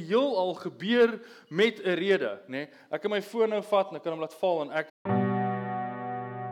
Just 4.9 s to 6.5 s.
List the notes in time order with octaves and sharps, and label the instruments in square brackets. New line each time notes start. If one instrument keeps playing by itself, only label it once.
[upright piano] B2 G3